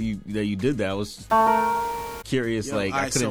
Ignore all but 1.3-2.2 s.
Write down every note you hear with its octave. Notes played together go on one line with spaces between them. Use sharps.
A3
A#4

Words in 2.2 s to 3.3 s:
curious. Like I couldn't so-